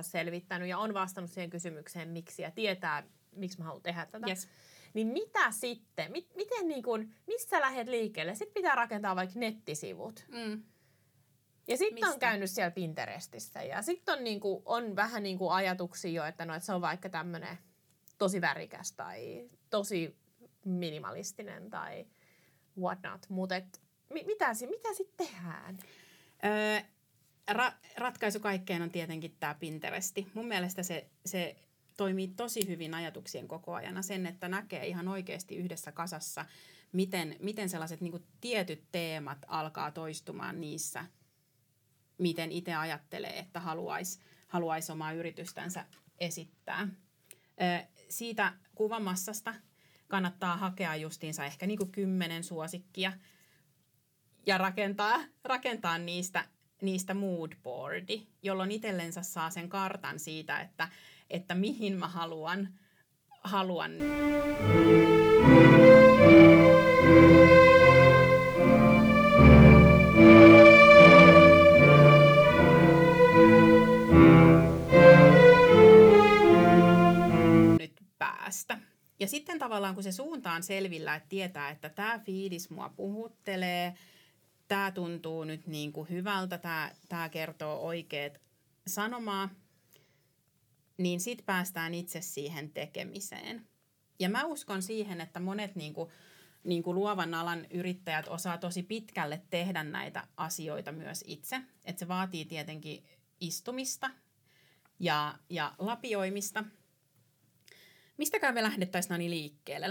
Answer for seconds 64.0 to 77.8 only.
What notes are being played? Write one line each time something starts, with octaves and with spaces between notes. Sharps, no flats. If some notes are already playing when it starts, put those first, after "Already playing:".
Already playing: D4
G#2 E3 A4
D2 C3 E3 B4
C5
G#2 E3 D5
C5
F2 C3 E3
F2 C3 F3
D2 C3 F3 D5
D2 C3 F3
A2 E3 D5
F2 E3
E2 D3 F3 D5
E2 D3 F3 B4
A2 E3
E2 C3 E3
F2 D3 F3 C5
B4
G#2 F3 A4
G#4
A2 F3 F4
A2 E3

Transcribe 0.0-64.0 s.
selvittänyt ja on vastannut siihen kysymykseen miksi ja tietää, miksi mä haluan tehdä tätä. Yes. Niin mitä sitten? Mit, miten niin kun, mistä lähdet liikkeelle? Sitten pitää rakentaa vaikka nettisivut. Mm. Ja sitten on käynyt siellä Pinterestissä ja sitten on, niinku, on vähän niinku ajatuksia jo, että, no, että se on vaikka tämmöinen tosi värikäs tai tosi minimalistinen tai whatnot. Mutta mi- mitä, mitä sitten tehdään? Öö, ra- ratkaisu kaikkeen on tietenkin tämä Pinteresti. Mun mielestä se, se toimii tosi hyvin ajatuksien koko ajana sen, että näkee ihan oikeasti yhdessä kasassa, miten, miten sellaiset niin tietyt teemat alkaa toistumaan niissä, miten itse ajattelee, että haluaisi haluais omaa yritystänsä esittää. Siitä kuvamassasta kannattaa hakea justiinsa ehkä niin kuin kymmenen suosikkia ja rakentaa, rakentaa niistä, niistä moodboardi, jolloin itsellensä saa sen kartan siitä, että, että mihin mä haluan, haluan